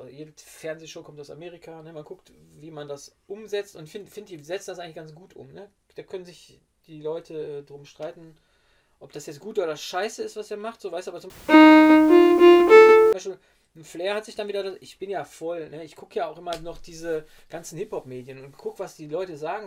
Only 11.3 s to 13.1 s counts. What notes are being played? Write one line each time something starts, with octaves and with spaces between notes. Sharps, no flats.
D#4
F4
F4
A4